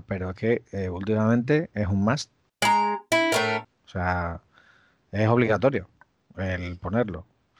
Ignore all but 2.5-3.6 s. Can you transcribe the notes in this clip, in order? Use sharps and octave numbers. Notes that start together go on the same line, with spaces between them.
G#3 A#5
E4
A2 A3 A#4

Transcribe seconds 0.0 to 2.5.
pero es que eh, últimamente es un must.